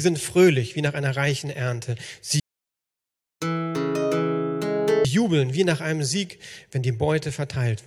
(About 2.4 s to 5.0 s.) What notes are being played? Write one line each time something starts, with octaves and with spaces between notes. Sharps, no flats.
E3
C#3
D#5
E3
G#3
A3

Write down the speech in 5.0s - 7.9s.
jubeln wie nach einem Sieg, wenn die Beute verteilt